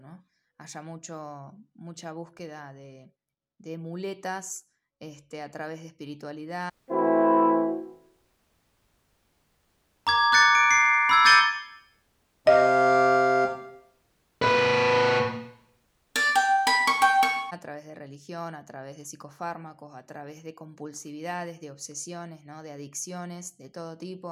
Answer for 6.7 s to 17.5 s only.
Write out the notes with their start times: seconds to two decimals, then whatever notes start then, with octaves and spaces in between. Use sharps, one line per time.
6.90 E3 A3 C4 E4 F#4
10.07 A#5 D6 G#6
10.32 D6 F#6 A6 C#7
10.55 D7
10.71 C7
11.09 B5 E6 G#6
11.25 D6 G6 A6 C#7 D#7 G7
12.47 C3 G4 D#5 F5
14.42 A#2 B4
16.16 D5
16.35 G5
16.67 B5
16.87 C#6
17.02 G5
17.23 C#6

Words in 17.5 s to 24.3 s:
a través de religión, a través de psicofármacos, a través de compulsividades, de obsesiones, ¿no? de adicciones de todo tipo,